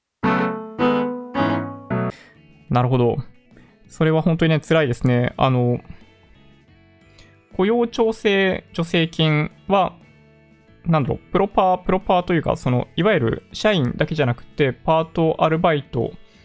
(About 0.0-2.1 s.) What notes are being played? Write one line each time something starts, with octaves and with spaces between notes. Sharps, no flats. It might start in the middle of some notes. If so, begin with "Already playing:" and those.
C#3 F#3 A3 B3 F#4 A4
D#3 G#3 B3 D#4 A4
G#2 E3 B3 C#4
B2 F#3 A3